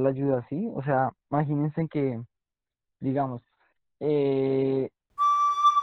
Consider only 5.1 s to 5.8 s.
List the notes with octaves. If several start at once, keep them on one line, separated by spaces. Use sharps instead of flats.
D6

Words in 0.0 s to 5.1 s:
la ayuda así. O sea, imagínense que, digamos, eh,